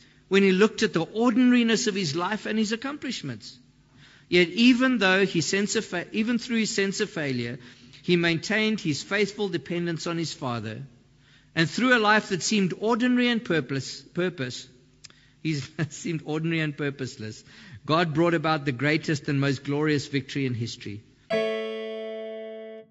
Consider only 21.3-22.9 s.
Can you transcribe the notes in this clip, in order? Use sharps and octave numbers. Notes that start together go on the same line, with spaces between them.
A3 C#5 E5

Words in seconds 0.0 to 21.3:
when he looked at the ordinariness of his life and his accomplishments. Yet even though he sense of fa- even through his sense of failure, he maintained his faithful dependence on his Father. And through a life that seemed ordinary and purpose, purpose he seemed ordinary and purposeless, God brought about the greatest and most glorious victory in history.